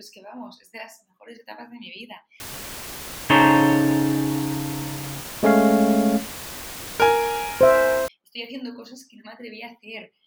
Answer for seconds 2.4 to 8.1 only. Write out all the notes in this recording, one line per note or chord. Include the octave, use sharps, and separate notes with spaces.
C#3 D#4 A4 C5 C#5 A#5
G#3 A3 C#4 C#5 F5
A#4 G#5
C5 E5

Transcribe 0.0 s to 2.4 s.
es que vamos, es de las mejores etapas de mi vida.